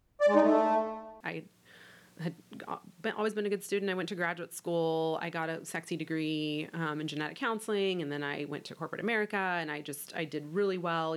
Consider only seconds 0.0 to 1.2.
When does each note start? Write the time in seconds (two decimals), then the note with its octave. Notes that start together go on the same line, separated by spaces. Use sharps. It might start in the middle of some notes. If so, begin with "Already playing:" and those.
0.21 D5
0.28 G#3
0.35 D#4
0.43 A3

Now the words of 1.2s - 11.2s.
I had been, always been a good student. I went to graduate school. I got a sexy degree um, in genetic counseling, and then I went to corporate America, and I just I did really well.